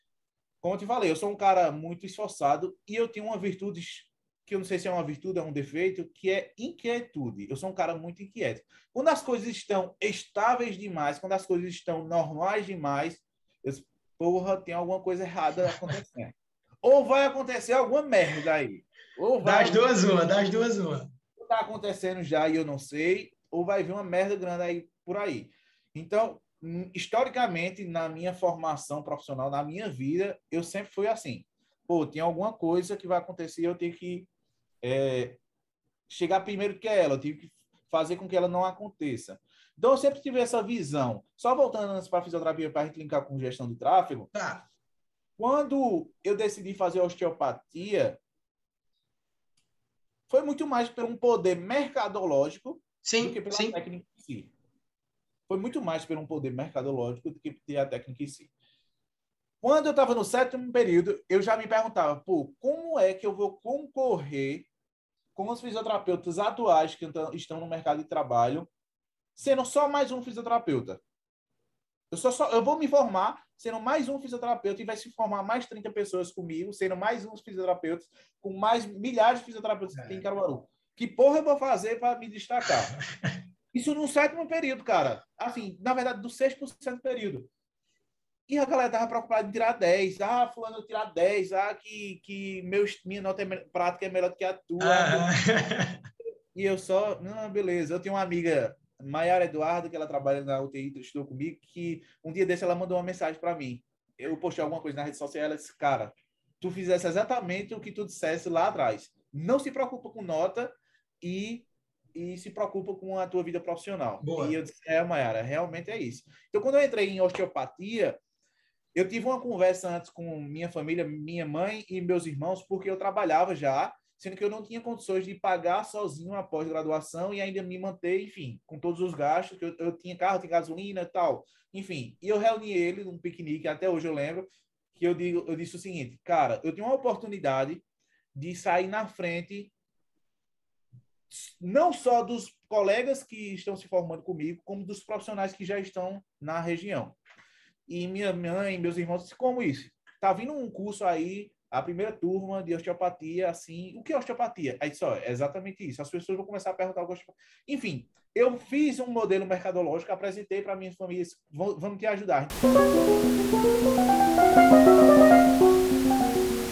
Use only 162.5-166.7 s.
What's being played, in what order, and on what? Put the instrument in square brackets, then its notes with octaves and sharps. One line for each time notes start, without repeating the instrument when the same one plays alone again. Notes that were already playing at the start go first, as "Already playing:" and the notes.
[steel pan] B3 C5
C#5
G4
C#5
E4 C5
B3 G#4
B3
G4
B3 A4
A#4
G4
B4
B3 C5
B3 F#5
G5
E4
G5
E4
F5
F#4 F#5
F#5
C4 F5
C4 D#5
F#4 E5
D#5
C4
D5
C4 D#5
C4 F5
C4
F#4
F#4
C4
C4
G5
A#3 F#5
F#4
A#3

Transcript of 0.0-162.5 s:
como eu te falei, eu sou um cara muito esforçado e eu tenho uma virtude que eu não sei se é uma virtude ou é um defeito, que é inquietude. Eu sou um cara muito inquieto. Quando as coisas estão estáveis demais, quando as coisas estão normais demais, eu porra, tem alguma coisa errada acontecendo. ou vai acontecer alguma merda aí. Ou vai das duas uma, das duas uma. Está acontecendo já e eu não sei, ou vai vir uma merda grande aí por aí. Então, hum, historicamente, na minha formação profissional, na minha vida, eu sempre fui assim. Pô, tem alguma coisa que vai acontecer, eu tenho que é, chegar primeiro que ela, eu tenho que fazer com que ela não aconteça. Então, eu sempre tive essa visão. Só voltando antes para a fisioterapia, para a gente linkar com gestão de tráfego. Tá. Quando eu decidi fazer osteopatia, foi muito mais por um poder mercadológico sim, do que pela sim. técnica em si. Foi muito mais por um poder mercadológico do que pela técnica em si. Quando eu estava no sétimo período, eu já me perguntava, pô, como é que eu vou concorrer com os fisioterapeutas atuais que estão no mercado de trabalho, sendo só mais um fisioterapeuta? Eu, só, só, eu vou me formar sendo mais um fisioterapeuta e vai se formar mais 30 pessoas comigo, sendo mais uns fisioterapeutas, com mais milhares de fisioterapeutas que tem em Caruaru. Que porra eu vou fazer para me destacar? Isso no sétimo período, cara. Assim, na verdade, do sexto por sétimo período. E a galera tava preocupada em tirar 10. Ah, fulano tirar 10. Ah, que, que meu, minha nota é, prática é melhor do que a tua. Ah. E eu só, não, beleza. Eu tenho uma amiga, Maiara Eduardo, que ela trabalha na UTI, estudou comigo, que um dia desse ela mandou uma mensagem para mim. Eu postei alguma coisa na rede social, ela disse, cara, tu fizesse exatamente o que tu dissesse lá atrás. Não se preocupa com nota e, e se preocupa com a tua vida profissional. Boa. E eu disse, é, Mayara, realmente é isso. Então, quando eu entrei em osteopatia, eu tive uma conversa antes com minha família, minha mãe e meus irmãos, porque eu trabalhava já, sendo que eu não tinha condições de pagar sozinho a pós-graduação e ainda me manter, enfim, com todos os gastos, que eu, eu tinha carro, tinha gasolina e tal. Enfim, e eu reuni ele num piquenique, até hoje eu lembro, que eu, digo, eu disse o seguinte, cara, eu tenho uma oportunidade de sair na frente não só dos colegas que estão se formando comigo, como dos profissionais que já estão na região. E minha mãe, meus irmãos, disse, como isso? Tá vindo um curso aí a primeira turma de osteopatia, assim, o que é osteopatia? Aí só, é exatamente isso. As pessoas vão começar a perguntar o que é Enfim, eu fiz um modelo mercadológico, apresentei para minhas famílias, vamos te ajudar, a gente